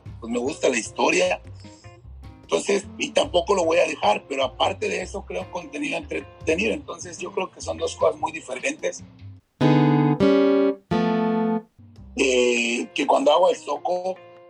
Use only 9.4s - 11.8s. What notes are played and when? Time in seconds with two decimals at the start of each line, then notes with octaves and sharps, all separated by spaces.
9.61 D3 B3 D#4 G#4
10.20 G3 C#4
10.91 F3 A3 B3